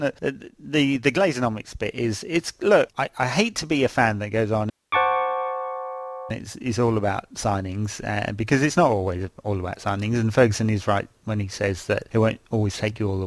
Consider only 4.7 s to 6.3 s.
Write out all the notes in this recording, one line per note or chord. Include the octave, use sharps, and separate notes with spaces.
C5 F#5 A5 C#6 D6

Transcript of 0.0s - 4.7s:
Uh, the the Glazonomics bit is it's look. I, I hate to be a fan that goes on.